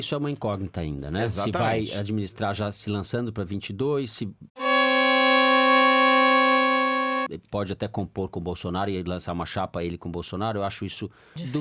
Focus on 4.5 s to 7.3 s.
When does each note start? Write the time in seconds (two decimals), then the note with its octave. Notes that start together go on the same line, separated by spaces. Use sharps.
4.61 C4 C#5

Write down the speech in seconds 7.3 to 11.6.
pode até compor com o Bolsonaro e lançar uma chapa ele com o Bolsonaro, eu acho isso Difícil.